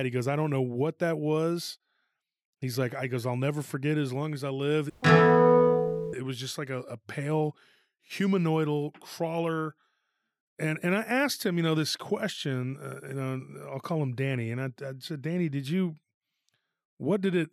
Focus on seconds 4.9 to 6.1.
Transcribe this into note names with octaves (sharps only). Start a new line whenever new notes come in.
E3 A3 B3 A4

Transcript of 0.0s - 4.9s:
He goes, I don't know what that was. He's like, I goes, I'll never forget as long as I live.